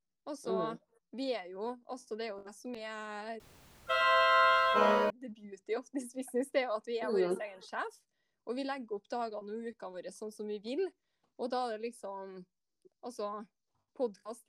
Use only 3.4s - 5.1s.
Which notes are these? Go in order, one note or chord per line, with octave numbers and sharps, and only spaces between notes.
C5 E5 C6 F6
G#3 A#3 D#4 B4 C#5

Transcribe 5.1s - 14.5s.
the beauty of this business, det er jo at vi er Mm. vår egen sjef. Og vi legger opp dagene og ukene våre sånn som vi vil. Og da er det liksom Altså, podkast